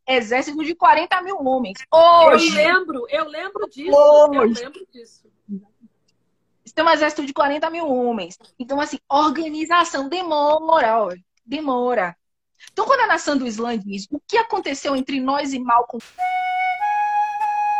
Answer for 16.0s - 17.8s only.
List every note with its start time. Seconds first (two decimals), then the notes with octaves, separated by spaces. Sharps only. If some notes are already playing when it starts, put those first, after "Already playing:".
16.19 F#5
16.80 G#5
17.40 A5
17.44 G#5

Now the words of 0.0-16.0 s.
Exército de 40 mil homens. Hoje. Eu lembro, eu lembro disso. Hoje. Eu lembro disso. Isso tem um exército de 40 mil homens. Então, assim, organização demora, ó, demora. Então, quando a nação do Islã diz o que aconteceu entre nós e mal com